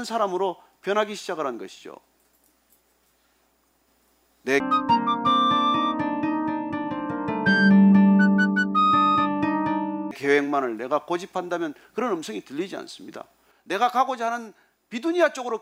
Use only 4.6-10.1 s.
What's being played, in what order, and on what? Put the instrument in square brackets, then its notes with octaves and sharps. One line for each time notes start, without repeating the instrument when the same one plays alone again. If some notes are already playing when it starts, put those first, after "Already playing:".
Already playing: [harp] C4 D4
[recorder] D#6
[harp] A#3 [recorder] A#5
[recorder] D6
[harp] C4 [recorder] D6
[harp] D4
D#4
D4
D#4
D4
D4
C4
A#3
A3
[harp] G3 [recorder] G6
[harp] D4
D4
[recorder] F#6
F#6
F#6
D#6
[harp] D4
D4
D#4
D4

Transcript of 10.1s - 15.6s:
계획만을 내가 고집한다면 그런 음성이 들리지 않습니다. 내가 가고자 하는 비두니아 쪽으로